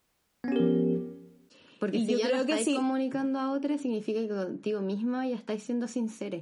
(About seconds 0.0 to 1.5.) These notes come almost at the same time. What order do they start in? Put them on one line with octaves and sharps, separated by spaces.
B3 C#4 G4 A#4 F3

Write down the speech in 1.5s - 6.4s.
Porque Y si yo ya creo lo que estáis sí. comunicando a otros, significa que contigo misma ya estáis siendo sincera.